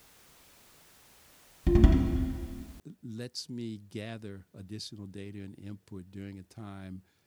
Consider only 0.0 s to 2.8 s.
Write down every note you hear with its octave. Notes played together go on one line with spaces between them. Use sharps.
F4
A3
E4
C4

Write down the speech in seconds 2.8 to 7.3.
lets me gather additional data and input during a time